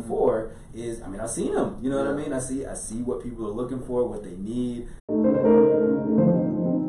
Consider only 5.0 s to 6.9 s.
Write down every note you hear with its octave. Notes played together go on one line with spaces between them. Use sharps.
A3 D#4
C#3 C5
C5
A3 D#4 A#4
C#3
A3 D#4
C#3
A3 D#4
F3 C5
C4 D#4
F3
C4 D#4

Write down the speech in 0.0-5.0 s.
before is, I mean, I've seen them. You know what I mean? I see I see what people are looking for, what they need.